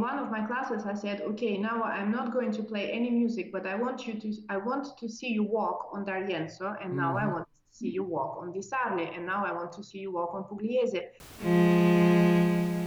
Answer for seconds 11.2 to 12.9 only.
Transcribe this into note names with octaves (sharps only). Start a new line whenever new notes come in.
F3 G#3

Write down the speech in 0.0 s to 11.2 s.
one of my classes, I said, "Okay, now I'm not going to play any music, but I want you to, I want to see you walk on D'Arienzo, and now I want to see you walk on Di Sarli, and now I want to see you walk on Pugliese."